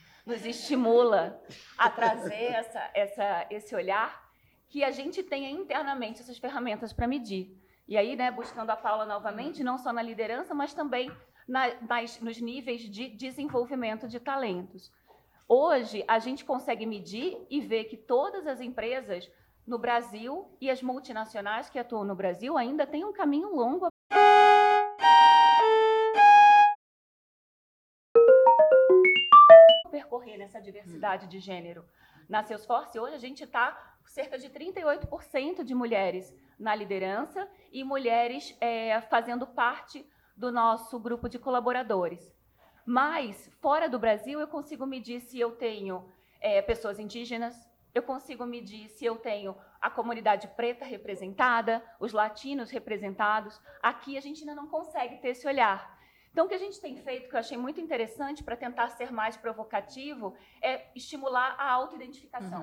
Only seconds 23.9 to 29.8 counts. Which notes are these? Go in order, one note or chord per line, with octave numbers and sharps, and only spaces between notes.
G#4 F#5
G5 A#5
A4
G#5
A#4
C5
A#5
D#5
C5
F#4
C#7
F7
D6
E5
F#7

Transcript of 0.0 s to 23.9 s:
nos estimula a trazer essa, essa, esse olhar, que a gente tenha internamente essas ferramentas para medir. E aí, né, buscando a Paula novamente, não só na liderança, mas também na, nas, nos níveis de desenvolvimento de talentos. Hoje, a gente consegue medir e ver que todas as empresas no Brasil e as multinacionais que atuam no Brasil ainda têm um caminho longo a